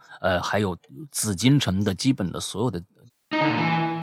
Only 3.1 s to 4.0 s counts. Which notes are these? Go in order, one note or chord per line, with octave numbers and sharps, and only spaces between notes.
D#4
D3
A#2
E3